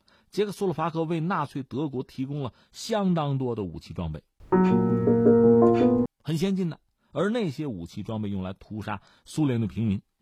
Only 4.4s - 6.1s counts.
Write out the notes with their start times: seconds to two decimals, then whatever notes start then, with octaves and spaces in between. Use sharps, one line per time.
4.52 F#3
4.70 A#2
4.89 A#2
5.07 A#3
5.26 A#3
5.43 A#2
5.62 F4
5.80 B3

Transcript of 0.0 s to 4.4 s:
捷克斯洛伐克为纳粹德国提供了相当多的武器装备，